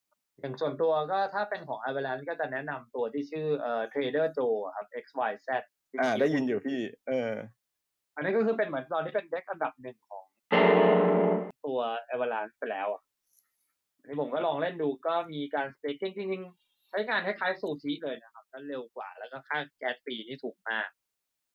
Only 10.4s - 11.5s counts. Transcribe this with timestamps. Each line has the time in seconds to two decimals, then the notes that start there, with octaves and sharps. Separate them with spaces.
10.52 F3 F#3 A3 D4 G#4 A#4